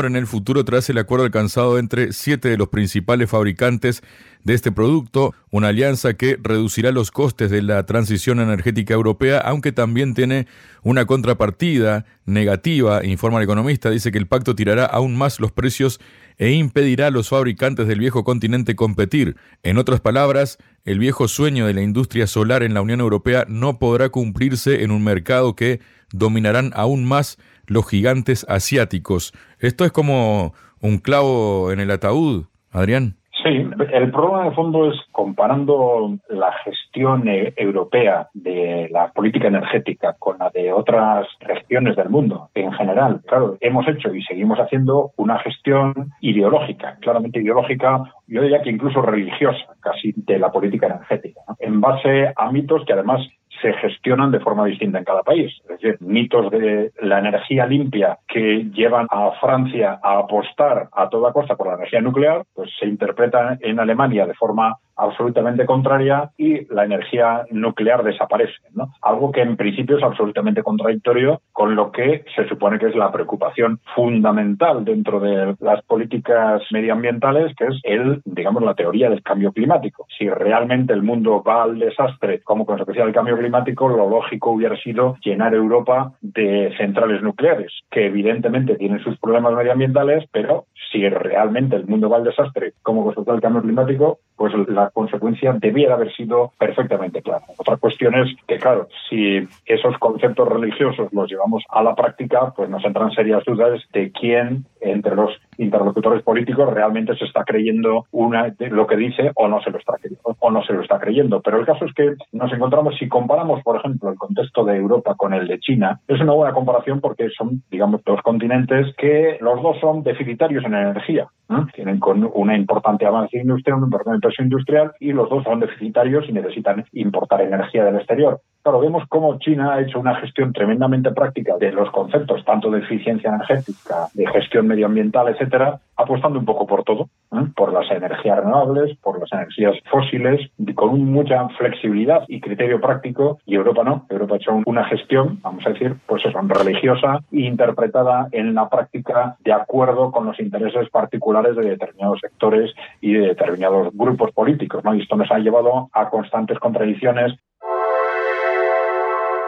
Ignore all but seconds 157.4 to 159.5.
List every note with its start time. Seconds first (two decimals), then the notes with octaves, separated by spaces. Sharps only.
157.60 F#4 A4 C5 E5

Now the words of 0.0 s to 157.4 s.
en el futuro tras el acuerdo alcanzado entre siete de los principales fabricantes de este producto, una alianza que reducirá los costes de la transición energética europea, aunque también tiene una contrapartida negativa, informa el economista, dice que el pacto tirará aún más los precios e impedirá a los fabricantes del viejo continente competir. En otras palabras, el viejo sueño de la industria solar en la Unión Europea no podrá cumplirse en un mercado que dominarán aún más los gigantes asiáticos. Esto es como un clavo en el ataúd, Adrián. Sí, el problema de fondo es comparando la gestión eh, europea de la política energética con la de otras regiones del mundo en general. Claro, hemos hecho y seguimos haciendo una gestión ideológica, claramente ideológica, yo diría que incluso religiosa, casi de la política energética, en base a mitos que además se gestionan de forma distinta en cada país. Es decir, mitos de la energía limpia que llevan a Francia a apostar a toda costa por la energía nuclear, pues se interpretan en Alemania de forma absolutamente contraria y la energía nuclear desaparece, ¿no? Algo que en principio es absolutamente contradictorio con lo que se supone que es la preocupación fundamental dentro de las políticas medioambientales, que es el, digamos, la teoría del cambio climático. Si realmente el mundo va al desastre como consecuencia del cambio climático, lo lógico hubiera sido llenar Europa de centrales nucleares, que evidentemente tienen sus problemas medioambientales, pero si realmente el mundo va al desastre como resultado del cambio climático, pues la consecuencia debiera haber sido perfectamente clara. Otra cuestión es que, claro, si esos conceptos religiosos los llevamos a la práctica, pues nos entran serias dudas de quién entre los interlocutores políticos realmente se está creyendo una lo que dice o no se lo está o no se lo está creyendo. Pero el caso es que nos encontramos, si comparamos, por ejemplo, el contexto de Europa con el de China, es una buena comparación porque son, digamos, dos continentes que los dos son deficitarios en energía. Tienen con una importante avance industrial, una importante inversión industrial y los dos son deficitarios y necesitan importar energía del exterior. Claro, vemos cómo China ha hecho una gestión tremendamente práctica de los conceptos tanto de eficiencia energética, de gestión medioambiental, etcétera, apostando un poco por todo, ¿eh? por las energías renovables, por las energías fósiles, con mucha flexibilidad y criterio práctico, y Europa no. Europa ha hecho una gestión, vamos a decir, pues eso, religiosa interpretada en la práctica de acuerdo con los intereses particulares de determinados sectores y de determinados grupos políticos, ¿no? Y esto nos ha llevado a constantes contradicciones,